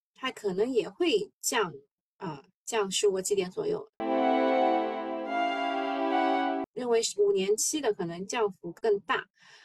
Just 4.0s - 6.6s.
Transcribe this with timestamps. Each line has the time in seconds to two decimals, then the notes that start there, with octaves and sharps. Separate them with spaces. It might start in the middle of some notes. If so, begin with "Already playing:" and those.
Already playing: A3 C4 E4 G4
4.12 F#5
5.32 C#4 E4 G4 F5
6.11 F#5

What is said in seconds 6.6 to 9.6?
认为五年期的可能降幅更大